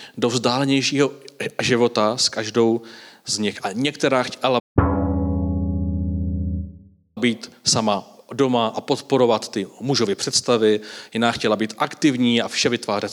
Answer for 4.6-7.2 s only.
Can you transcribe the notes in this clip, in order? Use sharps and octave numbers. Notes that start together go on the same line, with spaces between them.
E2 G2 C#4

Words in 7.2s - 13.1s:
být sama doma a podporovat ty mužovy představy, jiná chtěla být aktivní a vše vytvářet